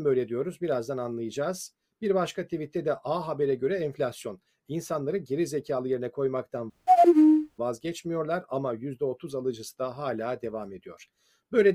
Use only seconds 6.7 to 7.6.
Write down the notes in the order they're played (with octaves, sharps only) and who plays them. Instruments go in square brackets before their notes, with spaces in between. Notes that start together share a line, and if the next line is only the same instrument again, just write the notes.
[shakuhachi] F#5
F5
F4
D#4